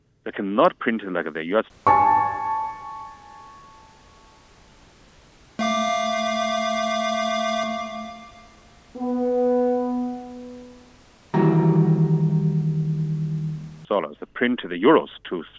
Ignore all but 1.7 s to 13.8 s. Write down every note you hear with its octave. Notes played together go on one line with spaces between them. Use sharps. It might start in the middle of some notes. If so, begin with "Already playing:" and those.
G#5 A5 C#6
A3 F5 D6
B3
D#2 E3 G3 F#4 A#5